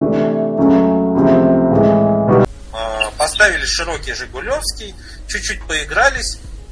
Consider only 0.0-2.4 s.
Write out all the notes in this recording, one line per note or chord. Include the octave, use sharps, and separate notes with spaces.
C3 E3 A3 D4
C#2 C#3 F#3 A3 C#4
C#2 C3 F3 A3 C4
A2 E3 G#3
B2 G3 B3 D#4 F#4